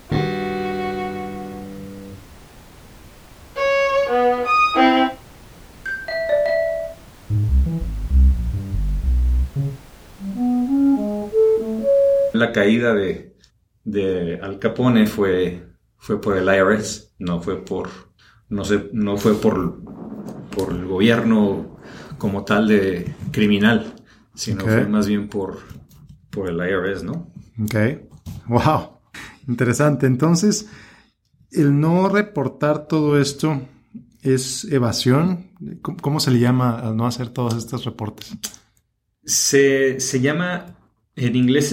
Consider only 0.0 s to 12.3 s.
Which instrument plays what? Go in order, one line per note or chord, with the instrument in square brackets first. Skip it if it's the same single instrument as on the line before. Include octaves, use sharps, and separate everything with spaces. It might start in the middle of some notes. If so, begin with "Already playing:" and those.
[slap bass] G2 [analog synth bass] D#3 [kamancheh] F#4
[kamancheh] C#5
B3
D#6
C4 E4
[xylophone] G6
E5
D5
E5
[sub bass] G#2
C2
E3
G#1
C2
A#1
G2
G1
B1
C#3
[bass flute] G3
B3
C#4
G#3
A4
A3
C#5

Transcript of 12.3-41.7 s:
la caída de, de Al Capone fue, fue por el IRS, no fue por, no sé, no fue por, por el gobierno como tal de criminal, sino fue más bien por, por el IRS, ¿no? Ok, wow, interesante. Entonces, el no reportar todo esto es evasión. ¿Cómo, se le llama al no hacer todos estos reportes? Se, se llama, en inglés